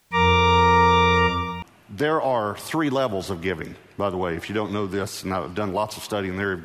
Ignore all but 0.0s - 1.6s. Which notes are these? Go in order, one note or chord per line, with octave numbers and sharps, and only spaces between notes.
F2 A#4 A#5 D6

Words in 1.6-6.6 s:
there are three levels of giving, by the way. If you don't know this, and I've done lots of study in the area of